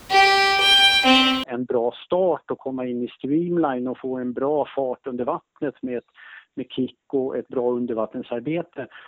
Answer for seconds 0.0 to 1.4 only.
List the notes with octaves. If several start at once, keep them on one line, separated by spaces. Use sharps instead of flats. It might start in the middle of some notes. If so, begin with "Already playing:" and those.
G4
G5
C4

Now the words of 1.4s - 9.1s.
en bra start och komma in i streamline och få en bra fart under vattnet med ett med kick och ett bra undervattensarbete.